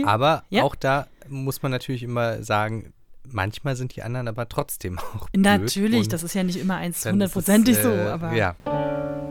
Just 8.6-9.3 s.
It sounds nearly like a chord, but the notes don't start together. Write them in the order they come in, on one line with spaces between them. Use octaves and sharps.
D4 D3 C#4